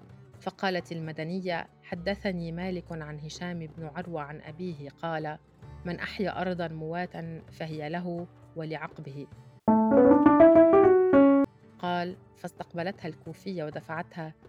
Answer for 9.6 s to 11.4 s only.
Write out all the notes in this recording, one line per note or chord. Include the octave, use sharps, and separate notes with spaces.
A3
C#4
B3
C#4
D4
D4
E4
E4
G4
F#4
C#4